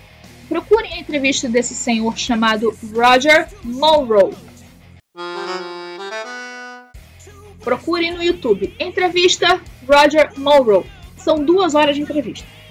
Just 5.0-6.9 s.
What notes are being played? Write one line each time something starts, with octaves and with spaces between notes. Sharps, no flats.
F3
G3
F#3
F3
G3
A3
B3